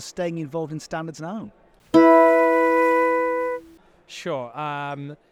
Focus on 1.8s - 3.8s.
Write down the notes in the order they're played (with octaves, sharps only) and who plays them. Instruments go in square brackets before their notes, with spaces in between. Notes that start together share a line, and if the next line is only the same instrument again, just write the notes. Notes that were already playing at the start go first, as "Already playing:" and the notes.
[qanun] E4 [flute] B4